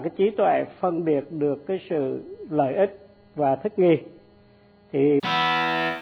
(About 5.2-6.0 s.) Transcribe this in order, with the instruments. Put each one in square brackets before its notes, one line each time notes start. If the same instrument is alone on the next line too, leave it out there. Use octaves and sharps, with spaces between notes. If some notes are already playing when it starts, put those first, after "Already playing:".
[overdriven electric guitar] B3 E4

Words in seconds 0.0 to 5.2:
cái trí tuệ phân biệt được cái sự lợi ích và thích nghi. Thì